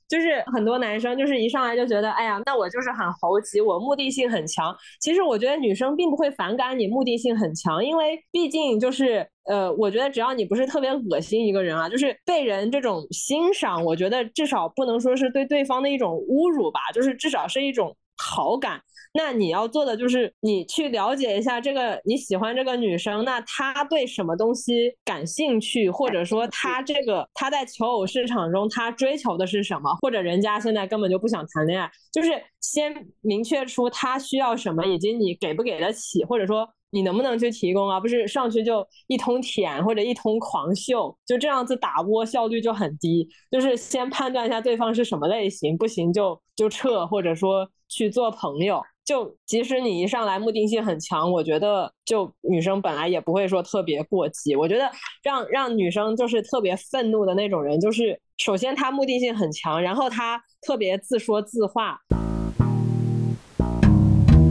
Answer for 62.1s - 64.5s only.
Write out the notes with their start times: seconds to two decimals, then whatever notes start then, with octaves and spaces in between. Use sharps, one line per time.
62.11 A1
62.59 A#2 D#3 G3
63.59 A#1
63.83 F#1 C#2 G#2 E3 F#3
64.28 D#2 E4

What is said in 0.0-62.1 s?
就是很多男生就是一上来就觉得，哎呀，那我就是很猴急，我目的性很强。其实我觉得女生并不会反感你目的性很强，因为毕竟就是呃，我觉得只要你不是特别恶心一个人啊，就是被人这种欣赏，我觉得至少不能说是对对方的一种侮辱吧，就是至少是一种好感。那你要做的就是你去了解一下这个你喜欢这个女生，那她对什么东西感兴趣，或者说她这个她在求偶市场中她追求的是什么，或者人家现在根本就不想谈恋爱，就是先明确出她需要什么，以及你给不给得起，或者说你能不能去提供，啊？不是上去就一通舔或者一通狂秀，就这样子打窝效率就很低。就是先判断一下对方是什么类型，不行就就撤，或者说去做朋友。就即使你一上来目的性很强，我觉得就女生本来也不会说特别过激。我觉得让让女生就是特别愤怒的那种人，就是首先她目的性很强，然后她特别自说自话。